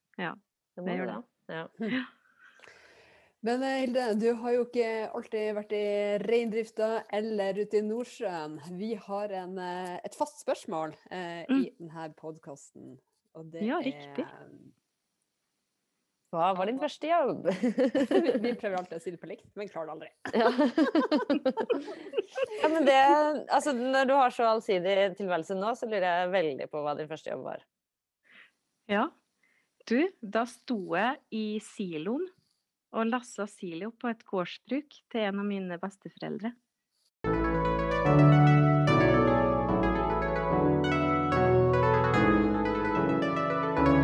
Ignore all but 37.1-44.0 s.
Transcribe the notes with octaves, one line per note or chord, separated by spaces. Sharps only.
A1 A2 E3 A4
B4
C#5
B4
B4
C#5
D5
D2 D3 F#3 E5
E5
F#5
E5
B1 A2 F#3 D5
C#5
A4
G#4
A1 A2 F#3 E4
G#4
A4
B4
C#5
B4
E2 D3 F#3
F#5
E5
E2 B2 F#3 C#5
B4
A4
G#4
F#4
A1 G#2 E3 G#4
A4
B4
A4
B4
F#2 C#3 E3 E5
E5
D5
E5
B4
A4
D2 C#3 E3 B4
C#5